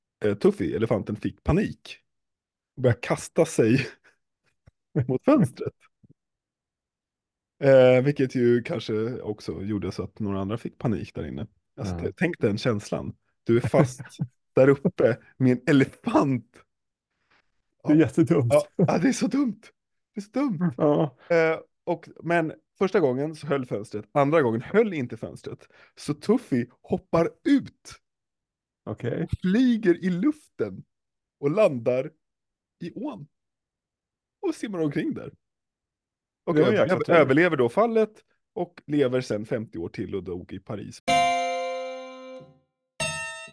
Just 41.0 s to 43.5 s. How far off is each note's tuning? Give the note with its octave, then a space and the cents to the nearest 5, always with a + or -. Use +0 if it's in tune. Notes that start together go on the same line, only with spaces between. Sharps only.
C4 -15 F5 +0
E5 -30 A#5 -45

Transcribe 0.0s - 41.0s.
eh, Tuffy, elefanten, fick panik. Och började kasta sig mot fönstret. Eh, vilket ju kanske också gjorde så att några andra fick panik där inne. Alltså, Ja. t- Tänk den känslan. Du är fast där uppe med en elefant. Det är jättedumt. Ja, ja, det är så dumt. Det är så dumt. Ja. Eh, och, men första gången så höll fönstret, andra gången höll inte fönstret. Så Tuffy hoppar ut, Okej. flyger i luften och landar i ån. Och simmar omkring där. Och överlever, överlever då fallet och lever sen 50 år till och dog i Paris